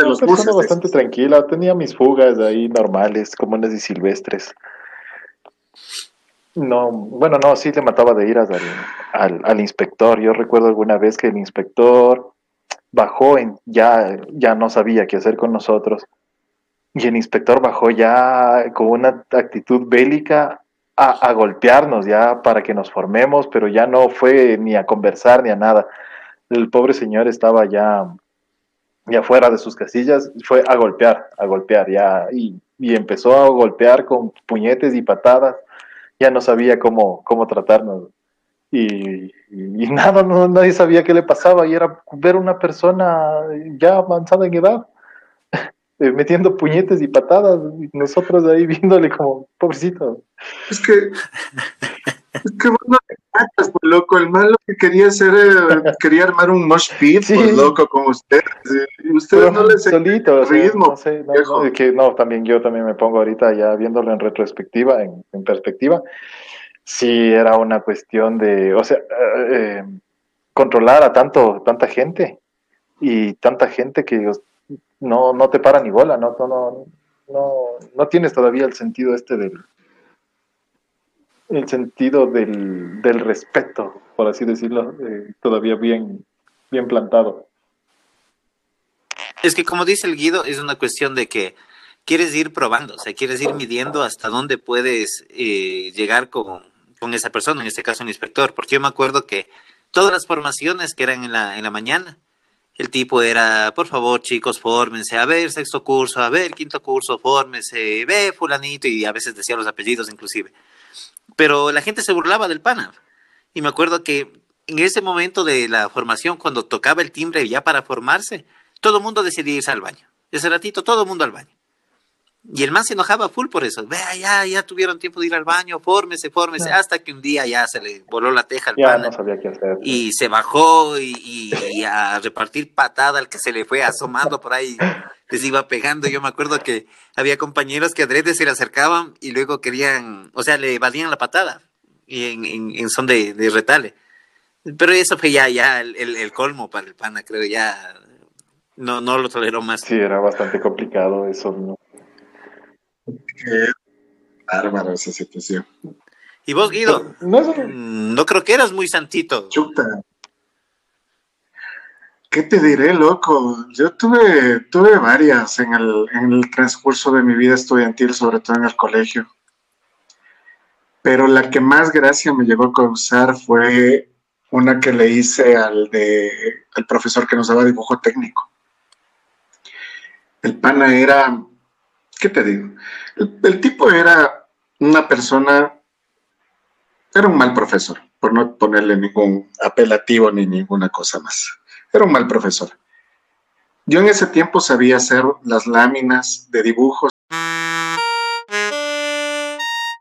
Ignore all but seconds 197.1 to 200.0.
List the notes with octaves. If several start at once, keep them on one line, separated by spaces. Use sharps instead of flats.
E3
A#4
G#3
D4
A#5